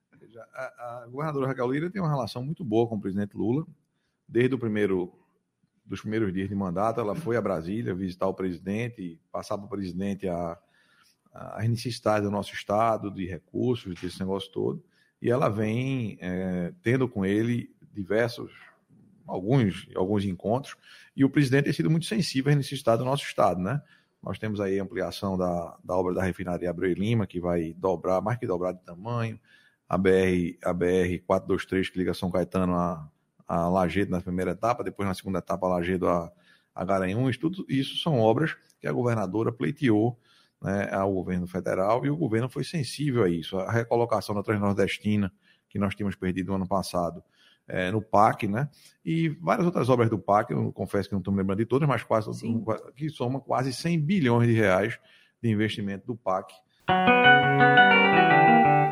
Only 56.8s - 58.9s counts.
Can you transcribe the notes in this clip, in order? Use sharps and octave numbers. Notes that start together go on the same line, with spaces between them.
F#3
B3
C#3 F#5
C#3
B3
G3 F#5
C#4 A#4
G4
E3 F#4
D3 G4
A#3
D3